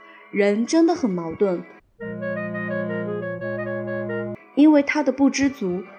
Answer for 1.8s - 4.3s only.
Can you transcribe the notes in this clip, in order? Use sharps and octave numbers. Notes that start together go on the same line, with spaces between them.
A#2 F3 G#3 A#4
C#5
D#5
D#5
C#5
A#4
G#4
C#5
A#2 G#3 C#5
D#5
C#5
C#5
A#4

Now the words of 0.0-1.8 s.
人真的很矛盾，